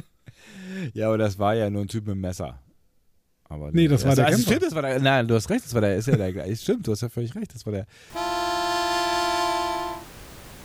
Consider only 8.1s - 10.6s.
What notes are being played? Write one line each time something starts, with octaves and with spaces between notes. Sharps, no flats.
E4 F4 A5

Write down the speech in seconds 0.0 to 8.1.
Ja, aber das war ja nur ein Typ mit dem Messer. Aber Nee, das war der also, Kämpfer. Stimmt, das war der, nein, du hast recht, das war der, ist ja der gleiche. Stimmt, du hast ja völlig recht, das war der